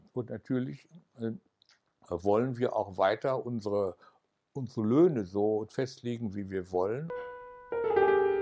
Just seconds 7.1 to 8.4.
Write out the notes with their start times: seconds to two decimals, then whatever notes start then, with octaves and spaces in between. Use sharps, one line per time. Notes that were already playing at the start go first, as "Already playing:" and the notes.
Already playing: B4
7.72 A#4
7.84 A4
7.90 G#4
7.96 G4
8.02 G#4
8.08 G4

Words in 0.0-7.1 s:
Und natürlich äh, wollen wir auch weiter unsere, unsere Löhne so festlegen, wie wir wollen.